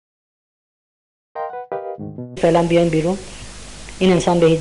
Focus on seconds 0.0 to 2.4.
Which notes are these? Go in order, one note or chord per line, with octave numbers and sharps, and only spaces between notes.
A#4 D#5 F5 G5 A#5 C6
B4 F#5
G4 A#4 B4 D#5 F5
D2 G#2 D#3
B2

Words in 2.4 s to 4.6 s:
فعلا بیایم بیرون. این انسان به هیچ